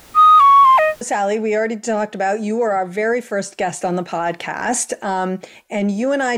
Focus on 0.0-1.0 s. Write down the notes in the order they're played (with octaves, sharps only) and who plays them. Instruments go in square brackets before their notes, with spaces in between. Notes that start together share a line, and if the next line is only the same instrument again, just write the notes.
[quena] D#6
C#6
C6
D#5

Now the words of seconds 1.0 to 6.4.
Sally, we already talked about you were our very first guest on the podcast. Um, and you and I